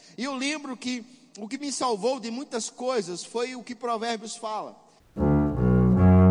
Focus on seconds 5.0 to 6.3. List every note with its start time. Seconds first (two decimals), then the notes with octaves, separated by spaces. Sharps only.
5.18 D2
5.53 B1
5.95 F#2